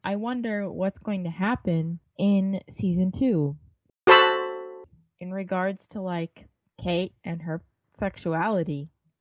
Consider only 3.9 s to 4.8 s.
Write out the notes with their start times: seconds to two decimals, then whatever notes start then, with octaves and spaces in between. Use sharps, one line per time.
4.07 F#4 A4 C5 A5 B5 E6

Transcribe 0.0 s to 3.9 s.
I wonder what's going to happen in season two,